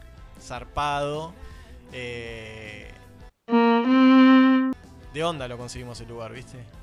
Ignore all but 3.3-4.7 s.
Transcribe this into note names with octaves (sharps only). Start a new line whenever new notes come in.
A#3
C4